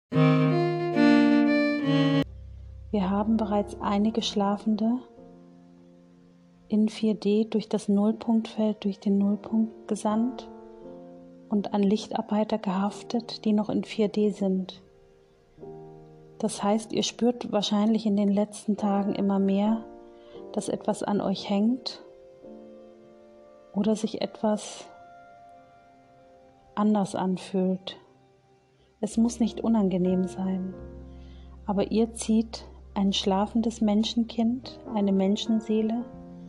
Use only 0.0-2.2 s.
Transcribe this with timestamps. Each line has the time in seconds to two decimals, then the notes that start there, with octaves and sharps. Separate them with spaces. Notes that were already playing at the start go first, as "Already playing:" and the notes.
0.13 D#3 C4
0.50 F4
0.93 A#3 D4
1.47 D5
1.83 D#3 C#4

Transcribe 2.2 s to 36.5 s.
Wir haben bereits einige Schlafende in 4D durch das Nullpunktfeld, durch den Nullpunkt gesandt und an Lichtarbeiter gehaftet, die noch in 4D sind. Das heißt, ihr spürt wahrscheinlich in den letzten Tagen immer mehr, dass etwas an euch hängt oder sich etwas anders anfühlt. Es muss nicht unangenehm sein, aber ihr zieht ein schlafendes Menschenkind, eine Menschenseele